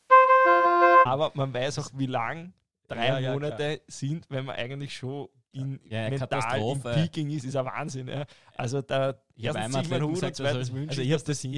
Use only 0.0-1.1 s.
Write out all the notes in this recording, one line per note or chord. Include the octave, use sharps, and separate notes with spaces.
C5
C5
F4
F4
C5